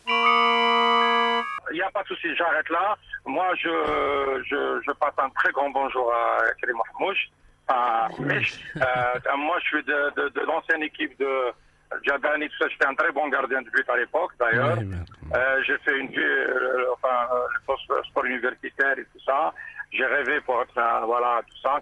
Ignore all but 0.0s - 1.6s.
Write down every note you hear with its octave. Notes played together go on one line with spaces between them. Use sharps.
A#3 B5 C#6 D7 F7
D6 D#6 C#7
G#6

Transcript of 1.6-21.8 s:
Il n'y a pas de souci, j'arrête là. Moi, je, je, je passe un très grand bonjour à Mohamed. Ah, euh, moi, je suis de, de, de l'ancienne équipe de Jabani, tout ça. J'étais un très bon gardien de but à l'époque, d'ailleurs. euh, j'ai fait une euh, enfin, le sport universitaire et tout ça. J'ai rêvé pour être, un, voilà, tout ça.